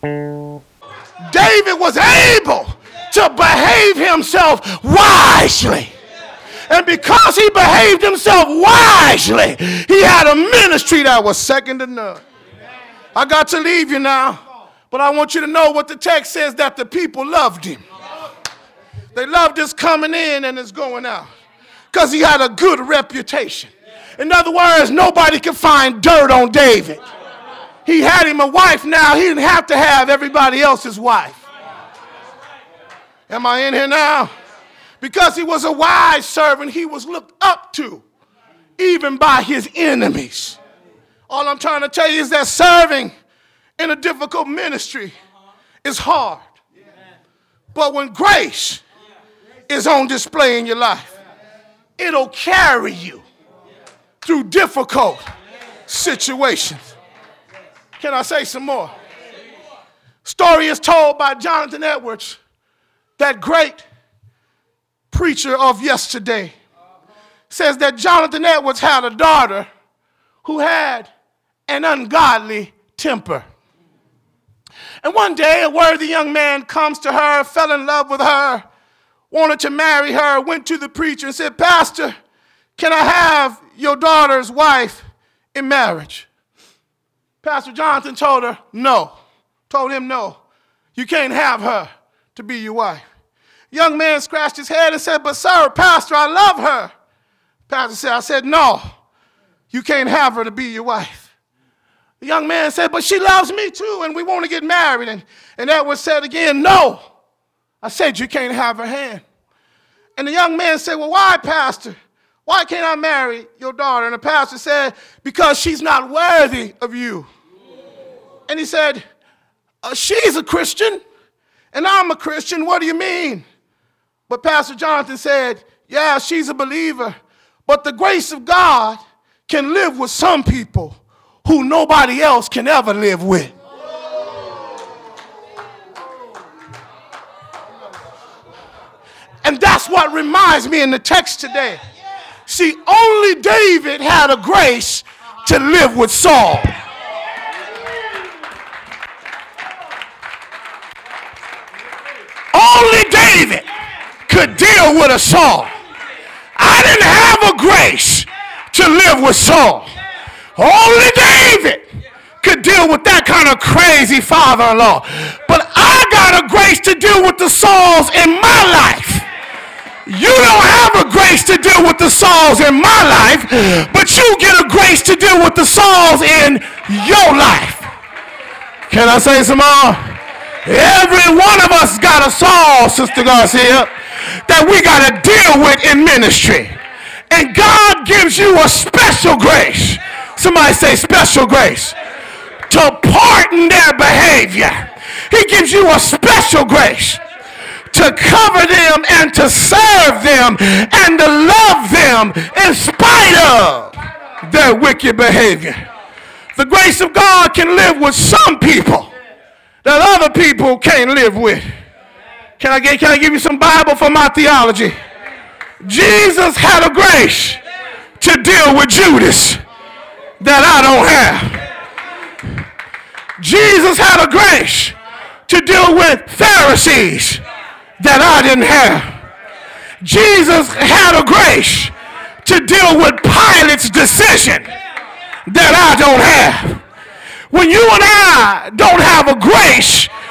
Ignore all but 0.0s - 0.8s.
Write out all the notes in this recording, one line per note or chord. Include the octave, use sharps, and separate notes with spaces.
D3